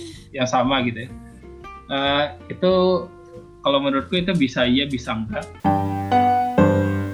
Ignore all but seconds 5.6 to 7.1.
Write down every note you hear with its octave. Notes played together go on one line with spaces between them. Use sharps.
G2 G5
B3 F#5
G2 C5